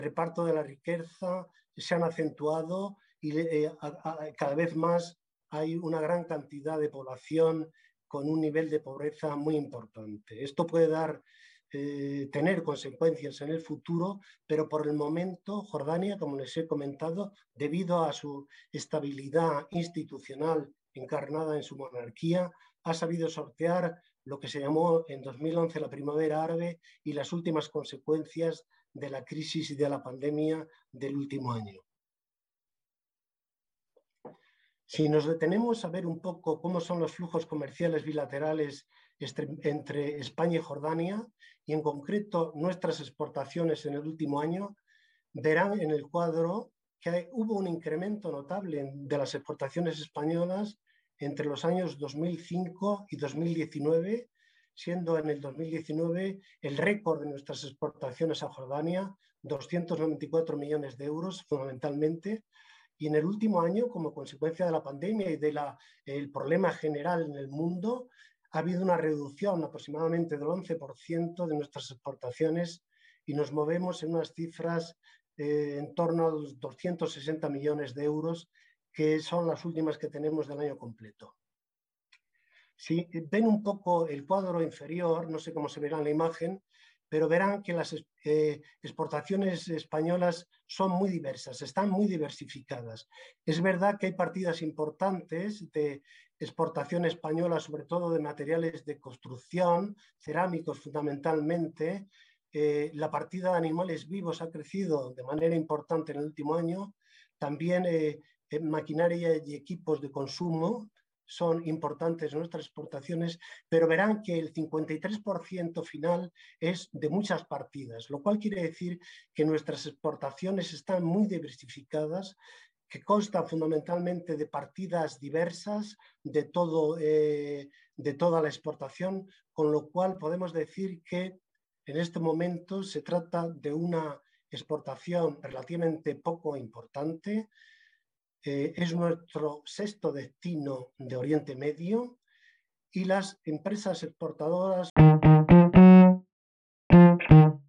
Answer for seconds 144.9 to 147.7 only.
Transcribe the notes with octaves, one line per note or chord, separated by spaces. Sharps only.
D#3
D#3
F3
F#3
F3
D#3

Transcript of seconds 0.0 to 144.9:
reparto de la riqueza se han acentuado y cada vez más hay una gran cantidad de población con un nivel de pobreza muy importante. Esto puede dar, eh, tener consecuencias en el futuro, pero por el momento Jordania, como les he comentado, debido a su estabilidad institucional encarnada en su monarquía, ha sabido sortear lo que se llamó en 2011 la primavera árabe y las últimas consecuencias de la crisis y de la pandemia del último año. Si nos detenemos a ver un poco cómo son los flujos comerciales bilaterales entre España y Jordania, y en concreto nuestras exportaciones en el último año, verán en el cuadro que hubo un incremento notable de las exportaciones españolas entre los años 2005 y 2019, siendo en el 2019 el récord de nuestras exportaciones a Jordania, 294 millones de euros fundamentalmente, y en el último año, como consecuencia de la pandemia y del problema general en el mundo, ha habido una reducción aproximadamente del 11% de nuestras exportaciones y nos movemos en unas cifras eh, en torno a los 260 millones de euros, que son las últimas que tenemos del año completo. Si ven un poco el cuadro inferior, no sé cómo se verá en la imagen, pero verán que las eh, exportaciones españolas son muy diversas, están muy diversificadas. Es verdad que hay partidas importantes de exportación española, sobre todo de materiales de construcción, cerámicos fundamentalmente. Eh, la partida de animales vivos ha crecido de manera importante en el último año. También eh, maquinaria y equipos de consumo, son importantes nuestras exportaciones, pero verán que el 53% final es de muchas partidas, lo cual quiere decir que nuestras exportaciones están muy diversificadas, que constan fundamentalmente de partidas diversas de, todo, eh, de toda la exportación, con lo cual podemos decir que en este momento se trata de una exportación relativamente poco importante, eh, es nuestro sexto destino de Oriente Medio y las empresas exportadoras